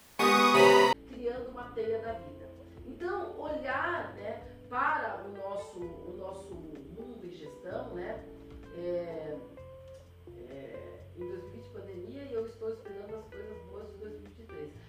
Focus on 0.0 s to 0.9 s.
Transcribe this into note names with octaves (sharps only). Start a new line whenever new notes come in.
G#3 B3 G4 B4 C#6 D#6
C3 C#4 B4 A#5 B5